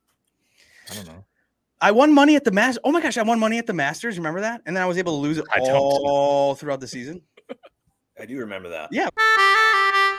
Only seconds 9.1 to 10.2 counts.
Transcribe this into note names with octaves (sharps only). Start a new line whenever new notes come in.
A4
G4
A4
G4
G4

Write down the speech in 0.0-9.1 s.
I don't know. I won money at the Masters. Oh my gosh, I won money at the Masters. Remember that? And then I was able to lose it I don't. all throughout the season. I do remember that. Yeah, it